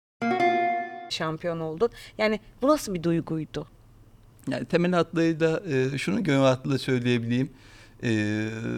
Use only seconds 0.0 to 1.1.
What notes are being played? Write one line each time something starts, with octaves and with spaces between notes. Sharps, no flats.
A#3
F#4
F4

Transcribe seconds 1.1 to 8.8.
şampiyon oldun. Yani bu nasıl bir duyguydu? Yani temel hatlarıyla e, şunu gönül rahatlıkla söyleyebileyim. E,